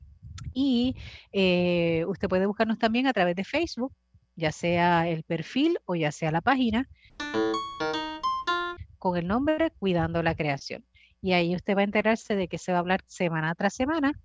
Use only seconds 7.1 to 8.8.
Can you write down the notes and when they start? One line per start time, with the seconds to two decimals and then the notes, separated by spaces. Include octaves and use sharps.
7.20 D4
7.34 A2
7.54 C#6
7.80 D#3
7.94 D#4
8.24 C6
8.48 F4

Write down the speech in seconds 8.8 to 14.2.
con el nombre Cuidando la Creación y ahí usted va a enterarse de que se va a hablar semana tras semana,